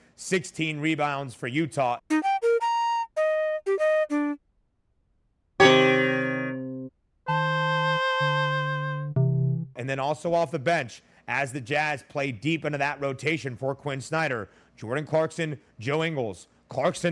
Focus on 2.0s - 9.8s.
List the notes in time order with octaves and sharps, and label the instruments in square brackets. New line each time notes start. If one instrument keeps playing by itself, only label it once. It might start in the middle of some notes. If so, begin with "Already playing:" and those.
[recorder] D#4
G5
A#4
A#5
D#5
G4
D#5
D4
[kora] C3 G4 [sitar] D#3 C#5
[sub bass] D#3 [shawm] C5 [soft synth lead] A5
[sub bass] D3
[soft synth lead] C3 [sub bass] E3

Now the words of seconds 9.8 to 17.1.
and then also off the bench as the Jazz play deep into that rotation for Quin Snyder. Jordan Clarkson, Joe Ingles. Clarkson,